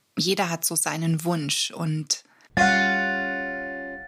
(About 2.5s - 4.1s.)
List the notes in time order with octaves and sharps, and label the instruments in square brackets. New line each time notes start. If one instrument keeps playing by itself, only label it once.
[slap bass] G3 [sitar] C#4 F4 [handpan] F5 F#5 [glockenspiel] A6